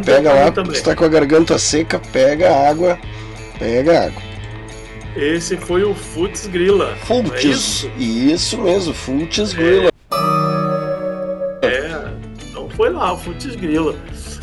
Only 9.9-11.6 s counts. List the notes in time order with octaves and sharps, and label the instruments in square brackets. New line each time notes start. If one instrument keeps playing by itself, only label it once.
[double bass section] D#3 F#3 [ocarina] C#5 [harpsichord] D5 E5 [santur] D#6